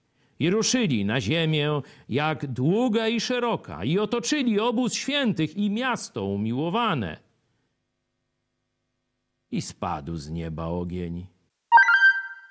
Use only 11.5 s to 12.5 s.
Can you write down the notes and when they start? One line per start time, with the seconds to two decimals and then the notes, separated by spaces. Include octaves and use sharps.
11.72 A#5
11.77 G6
11.83 B6
11.88 F6
11.94 G6